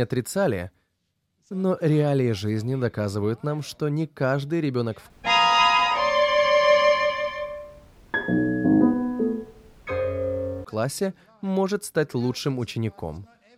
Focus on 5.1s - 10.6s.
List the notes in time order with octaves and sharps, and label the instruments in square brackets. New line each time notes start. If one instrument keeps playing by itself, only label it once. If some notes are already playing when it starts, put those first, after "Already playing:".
[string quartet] F5 G#5 A#5 B5 D#6
C#5 D5 C6
[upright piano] G#6
B1
G#1
B3
A3
[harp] F#2 G#4 C5 D#6 G#6 C#7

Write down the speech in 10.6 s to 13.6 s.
классе может стать лучшим учеником.